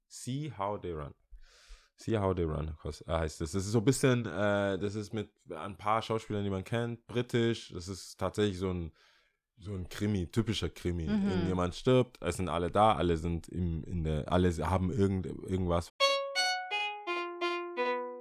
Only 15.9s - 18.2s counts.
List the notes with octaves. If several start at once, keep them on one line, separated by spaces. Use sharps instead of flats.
C#5
F#5
G#4
F4
F4
B3